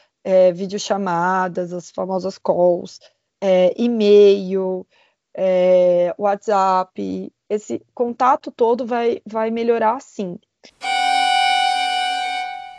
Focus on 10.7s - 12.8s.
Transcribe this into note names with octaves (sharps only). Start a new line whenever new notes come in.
F#5 G5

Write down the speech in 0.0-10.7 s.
é, videochamadas, as famosas calls, é, e-mail, é, WhatsApp, esse contato todo vai, vai melhorar sim.